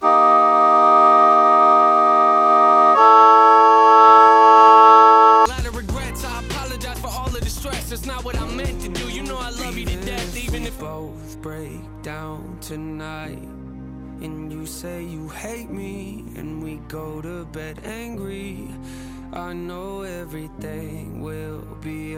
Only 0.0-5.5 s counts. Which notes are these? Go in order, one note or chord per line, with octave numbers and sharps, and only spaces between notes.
A#3 D#4 G4
E4 A4 C#5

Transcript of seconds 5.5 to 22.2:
lot of regrets, I apologize for all of the stress. That's not what I meant to do. You know I love you to death, even if both break down tonight. And you say you hate me, and we go to bed angry. I know everything will be